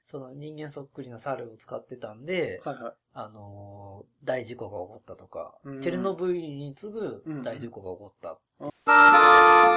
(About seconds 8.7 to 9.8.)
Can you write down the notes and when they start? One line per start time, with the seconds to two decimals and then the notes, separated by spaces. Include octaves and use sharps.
8.88 D4 A#4 E6
9.13 F4 A4 D6 D#6